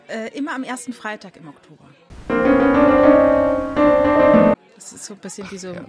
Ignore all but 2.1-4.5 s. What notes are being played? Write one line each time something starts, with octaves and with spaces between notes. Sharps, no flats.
A#3 C4
B3 C#4
B3 C#4
C4 D4
C4 D4
D4
C#4 D#4
C4 D4
C4 D4
D#4
C4 D4
A3 B3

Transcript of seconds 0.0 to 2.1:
Äh, immer am ersten Freitag im Oktober.